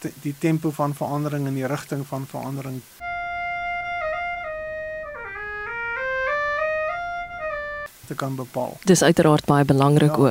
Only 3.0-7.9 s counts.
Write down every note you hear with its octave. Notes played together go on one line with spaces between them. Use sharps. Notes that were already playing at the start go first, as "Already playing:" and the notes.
Already playing: F5
F5
D#5
F5
F5
D#5
D5
A#4
G4
G#4
A#4
C5
D5
D#5
F5
F5
D#5
D5